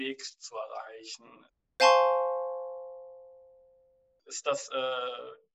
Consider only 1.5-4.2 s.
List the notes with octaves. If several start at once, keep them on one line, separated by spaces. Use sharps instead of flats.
C5 F5 G#5 A5 C6 C#6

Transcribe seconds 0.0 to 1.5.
Weg zu erreichen.